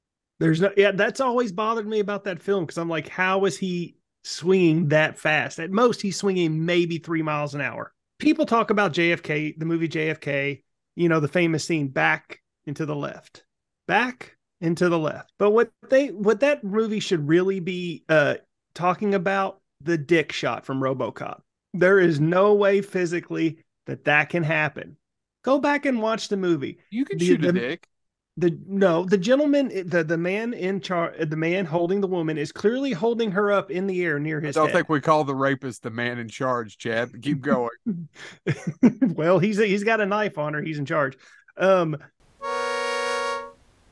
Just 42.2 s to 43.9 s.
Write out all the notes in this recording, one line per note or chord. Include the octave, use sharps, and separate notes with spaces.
B3 A#4 C#5